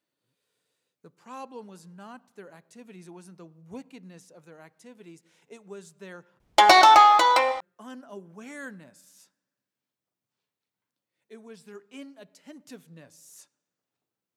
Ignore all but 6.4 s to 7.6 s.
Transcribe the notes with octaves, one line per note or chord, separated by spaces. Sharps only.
G#3
F#4
A4
G#4
B4
C4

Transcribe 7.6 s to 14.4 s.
unawareness. It was their inattentiveness,